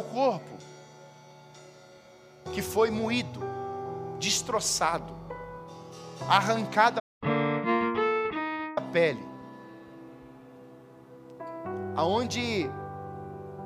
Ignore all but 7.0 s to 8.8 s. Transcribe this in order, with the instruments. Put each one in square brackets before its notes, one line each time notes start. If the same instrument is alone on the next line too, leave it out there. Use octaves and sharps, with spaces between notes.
[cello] D3 A#3
A#3 F4
A4
D#4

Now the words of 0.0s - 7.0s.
corpo que foi moído, destroçado, arrancado